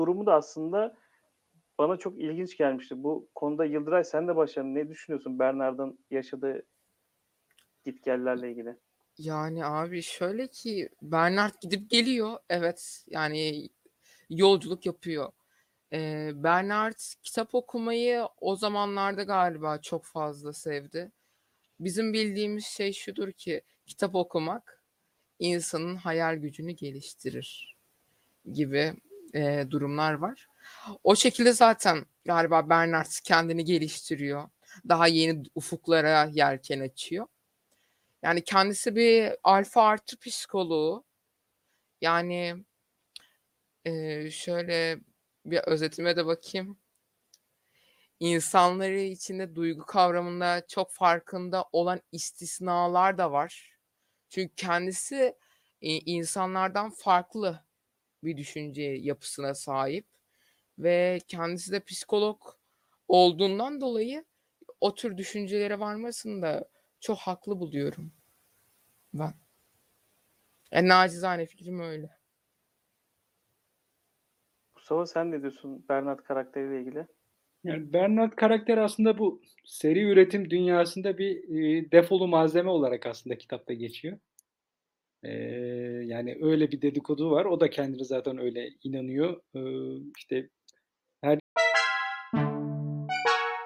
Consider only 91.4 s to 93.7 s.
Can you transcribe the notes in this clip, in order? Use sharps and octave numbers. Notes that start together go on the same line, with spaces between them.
A#4 E5 B6
G5 C6 E6 F6 G#6 B6
D3 A3
F#5 D7
A#4 F#5 G#5 A#5 C#6 E6